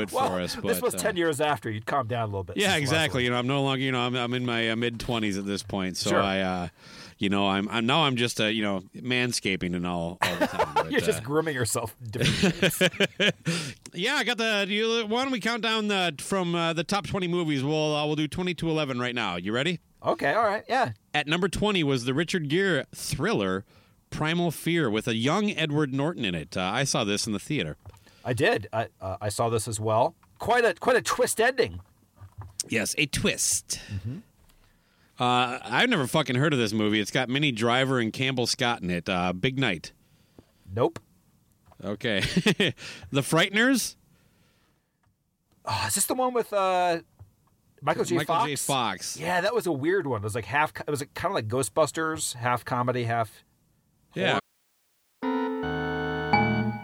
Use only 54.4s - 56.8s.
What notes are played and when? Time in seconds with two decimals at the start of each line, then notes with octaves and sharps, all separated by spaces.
55.23 B3 C4 A4 A#4
55.63 D#2 F#5
56.33 A#2 G#3 A3 G#5